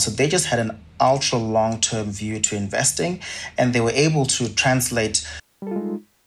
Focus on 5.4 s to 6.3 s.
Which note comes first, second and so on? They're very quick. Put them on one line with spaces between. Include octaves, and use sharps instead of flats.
G3 A4 F4 G#3 D#4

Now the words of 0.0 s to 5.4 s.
So they just had an ultra long term view to investing, and they were able to translate.